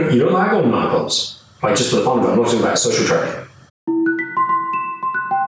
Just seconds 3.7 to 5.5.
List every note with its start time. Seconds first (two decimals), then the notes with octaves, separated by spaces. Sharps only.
3.87 E4
4.06 F#6
4.19 B6
4.37 C6
4.49 C6
4.73 E7
5.03 C6
5.14 F#6
5.31 G5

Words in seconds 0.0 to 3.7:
To, you don't like to nightclubs, like just for the fun of it. I'm not talking about social trading.